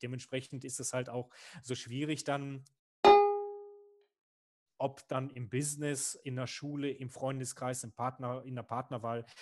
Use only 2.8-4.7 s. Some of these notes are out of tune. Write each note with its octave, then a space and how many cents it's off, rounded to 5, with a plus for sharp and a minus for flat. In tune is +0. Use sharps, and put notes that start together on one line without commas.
G#4 -30